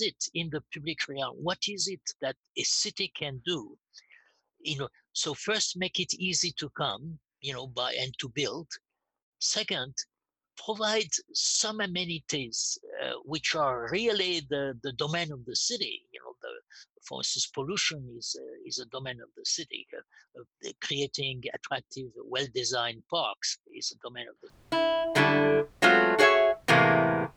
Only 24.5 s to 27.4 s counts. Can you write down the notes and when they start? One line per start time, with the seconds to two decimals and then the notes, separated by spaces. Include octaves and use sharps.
24.72 E4
25.15 F#2 D3 G3 E4 A4
25.82 F#3 G#3 A3 B3 C4 F4
26.18 F#4 G#4 C#5 D#5 E5
26.68 E2 A2 C3 E3 G#3 A#3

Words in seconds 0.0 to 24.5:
it in the public realm? What is it that a city can do? You know, so first make it easy to come you know, buy and to build. Second, provide some amenities uh, which are really the, the domain of the city. You know, the, for instance, pollution is uh, is a domain of the city. Uh, uh creating attractive, well-designed parks is a domain of the